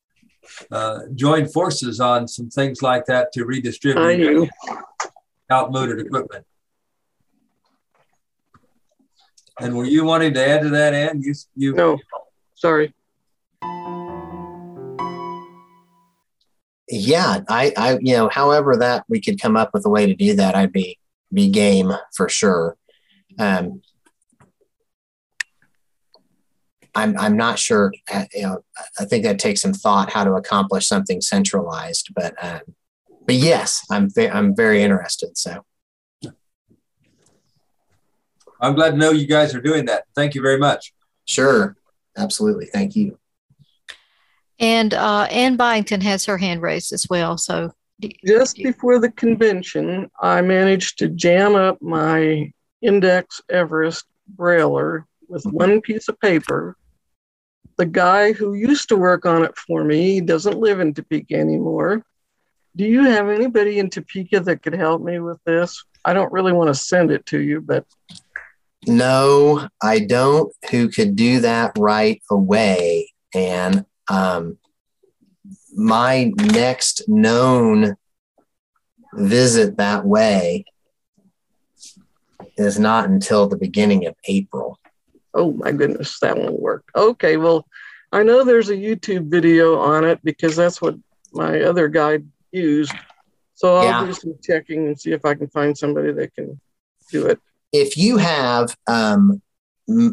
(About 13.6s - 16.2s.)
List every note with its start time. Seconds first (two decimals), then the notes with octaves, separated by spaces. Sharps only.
13.62 F3 A5 B5
13.85 F3
14.08 E2
14.30 F3
14.54 F3
14.76 C3
14.99 F3 B5 C#6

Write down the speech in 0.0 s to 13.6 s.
uh, join forces on some things like that to redistribute outmoded equipment? And were you wanting to add to that, Ann? You, you no, sorry.